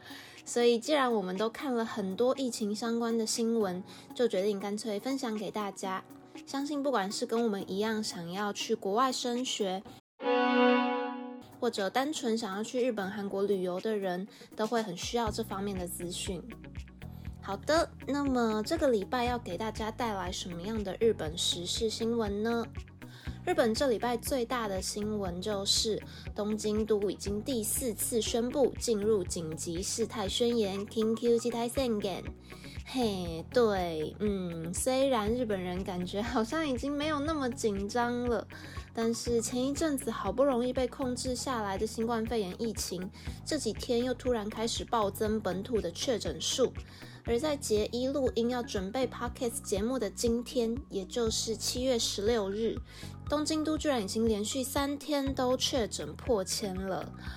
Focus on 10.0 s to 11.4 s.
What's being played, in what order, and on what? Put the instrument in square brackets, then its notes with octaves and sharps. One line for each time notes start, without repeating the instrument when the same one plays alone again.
[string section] B3 C#4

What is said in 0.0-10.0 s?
所以，既然我们都看了很多疫情相关的新闻，就决定干脆分享给大家。相信不管是跟我们一样想要去国外升学，